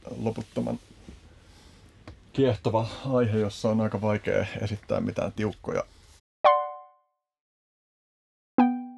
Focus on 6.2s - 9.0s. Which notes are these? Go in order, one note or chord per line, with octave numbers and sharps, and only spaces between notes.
D5 F#5 C6
B3 G5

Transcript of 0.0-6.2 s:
loputtoman kiehtova aihe, jossa on aika vaikea esittää mitään tiukkoja